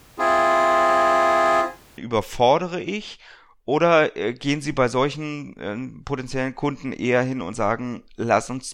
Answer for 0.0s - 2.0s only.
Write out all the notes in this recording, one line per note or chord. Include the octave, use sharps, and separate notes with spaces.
C4 E4 F4 G#4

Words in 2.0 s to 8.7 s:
Überfordere ich? Oder äh, gehen Sie bei solchen äh, potenziellen Kunden eher hin und sagen, lass uns